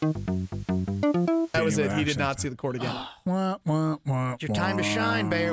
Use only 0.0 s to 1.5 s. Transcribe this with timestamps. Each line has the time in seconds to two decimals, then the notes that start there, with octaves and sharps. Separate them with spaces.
0.02 D#3
0.15 G1
0.28 F#2
0.52 G1
0.69 F#2
0.88 G2
1.03 D4
1.14 F3
1.28 E4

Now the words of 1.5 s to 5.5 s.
That see was any it. He did not see the court again. Wah, wah, wah, It's your time to shine, Bayer.